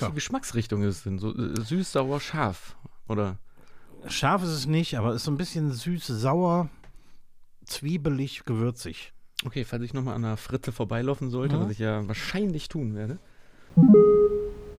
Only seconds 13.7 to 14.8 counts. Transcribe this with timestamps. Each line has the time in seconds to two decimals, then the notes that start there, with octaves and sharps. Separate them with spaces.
13.77 E3
13.82 C4
13.88 G#3
13.94 G#4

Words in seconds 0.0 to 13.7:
welche Geschmacksrichtung ist es denn? So äh, süß, sauer, scharf? Oder? Scharf ist es nicht, aber ist so ein bisschen süß, sauer, zwiebelig, gewürzig. Okay, falls ich nochmal an einer Fritze vorbeilaufen sollte, Mhm. was ich ja wahrscheinlich tun werde.